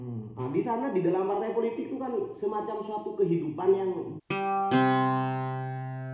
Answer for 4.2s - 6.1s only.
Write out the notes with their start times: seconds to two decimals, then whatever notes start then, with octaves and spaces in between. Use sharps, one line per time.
4.30 G3
4.71 C3 C4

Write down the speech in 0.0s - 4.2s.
Nah, di sana di dalam partai politik itu kan semacam suatu kehidupan yang